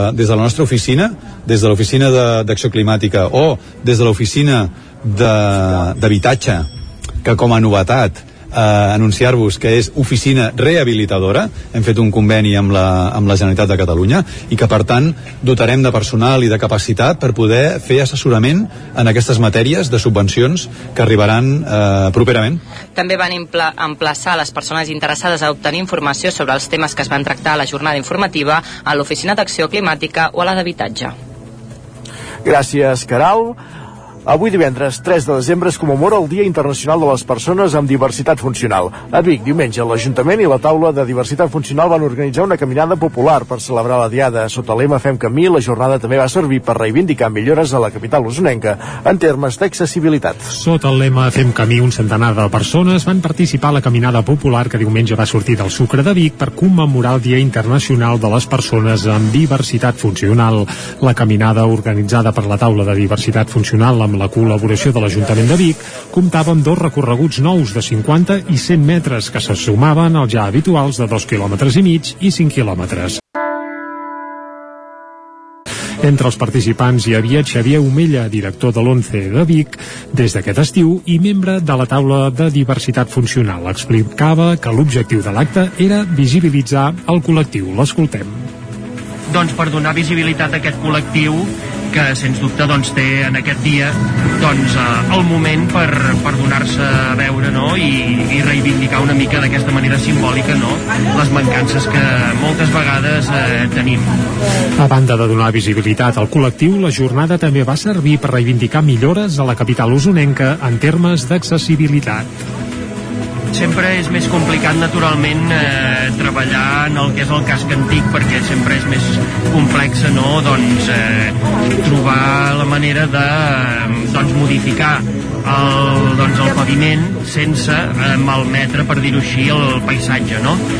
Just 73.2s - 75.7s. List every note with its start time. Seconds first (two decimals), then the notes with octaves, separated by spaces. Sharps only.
73.35 D4 E4